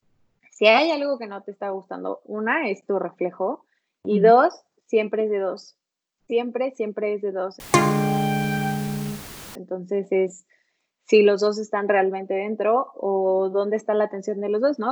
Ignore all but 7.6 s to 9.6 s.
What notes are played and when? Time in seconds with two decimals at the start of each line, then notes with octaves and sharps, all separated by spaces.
7.74 D3 G#3 F4 G5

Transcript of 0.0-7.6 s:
si hay algo que no te está gustando, una es tu reflejo y dos, siempre es de dos. Siempre, siempre es de dos.